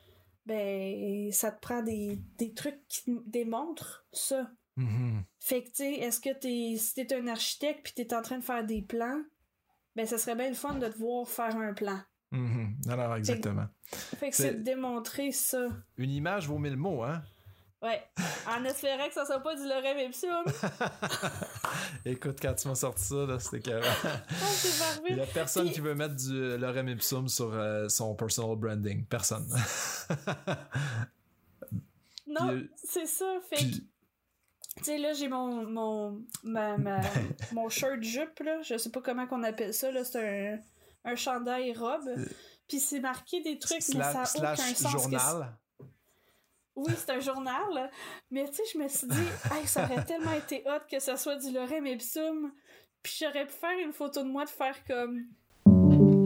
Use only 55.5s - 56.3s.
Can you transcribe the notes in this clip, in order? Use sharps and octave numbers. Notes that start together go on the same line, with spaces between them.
F#2
D3
G3